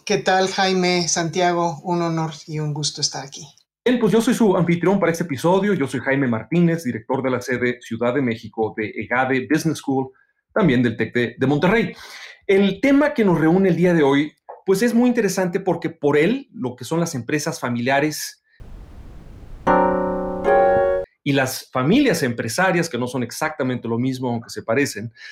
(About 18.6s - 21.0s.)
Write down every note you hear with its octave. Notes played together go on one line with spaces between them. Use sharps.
F#3 C4 D4 A#4
F4 F#4 G#4 A#4 C#5 G5